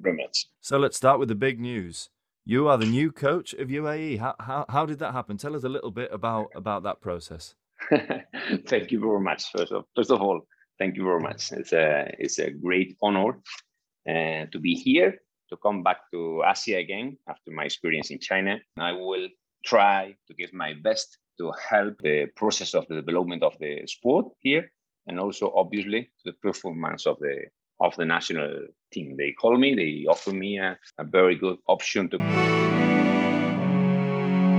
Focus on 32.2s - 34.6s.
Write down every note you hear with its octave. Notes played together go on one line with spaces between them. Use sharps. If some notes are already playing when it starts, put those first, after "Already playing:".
Already playing: A2 E3 G3
F#4 A4
B3 D4
C#3 F#3